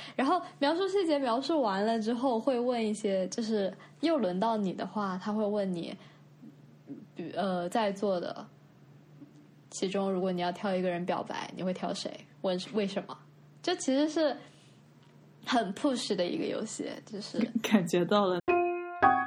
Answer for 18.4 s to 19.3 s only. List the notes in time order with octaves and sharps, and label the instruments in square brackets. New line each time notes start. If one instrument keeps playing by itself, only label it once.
[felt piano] F4 D#7
F#5 G5 C#6 D#6 G#6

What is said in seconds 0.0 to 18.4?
然后描述细节描述完了之后，会问一些，就是又轮到你的话，他会问你。呃，在座的其中，如果你要挑一个人表白，你会挑谁？问为什么？这其实是 很 push 的一个游戏，就是 感觉到了。